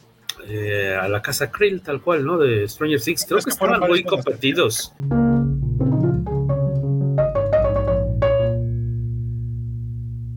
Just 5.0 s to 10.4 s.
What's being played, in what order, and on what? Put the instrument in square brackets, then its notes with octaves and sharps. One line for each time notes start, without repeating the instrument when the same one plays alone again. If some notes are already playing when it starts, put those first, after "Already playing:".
Already playing: [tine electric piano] C#3
[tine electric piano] C#2 [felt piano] A#3
[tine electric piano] C#3
A#1
A#2
[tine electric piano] C#3 [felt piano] C4
[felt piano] D#4
[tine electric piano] F3
[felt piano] F4
[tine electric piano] C#2
[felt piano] G#4
[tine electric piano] C#3
[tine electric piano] C3 [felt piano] C#5
[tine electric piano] F#3
C#3
F#3
[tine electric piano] G#1 [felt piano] D#5
[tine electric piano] G#2 [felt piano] C#5
[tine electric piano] A#1 [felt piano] D#5
[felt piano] C#5
[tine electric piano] G#2
[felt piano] C#5
[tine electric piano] A#1 [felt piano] C#5
[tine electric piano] A#2
[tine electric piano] C2 [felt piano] C#5
[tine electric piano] A#2